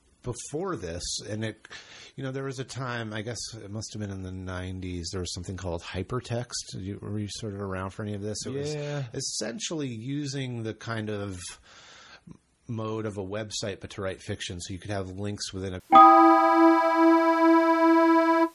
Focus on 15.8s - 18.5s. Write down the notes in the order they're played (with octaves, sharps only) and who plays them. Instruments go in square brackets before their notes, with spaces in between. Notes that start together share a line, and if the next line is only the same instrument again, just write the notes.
[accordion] E4 [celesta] G5 D#6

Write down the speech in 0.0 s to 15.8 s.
before this. And it, you know, there was a time I guess it must have been in the '90s. There was something called hypertext. You, were you sort of around for any of this? It Yeah. was essentially using the kind of mode of a website, but to write fiction, so you could have links within a